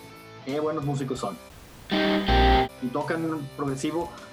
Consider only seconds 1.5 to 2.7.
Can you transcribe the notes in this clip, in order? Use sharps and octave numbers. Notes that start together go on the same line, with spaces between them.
G3 D#4
A#1 A#3 C4 G4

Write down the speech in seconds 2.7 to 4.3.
Y tocan progresivo.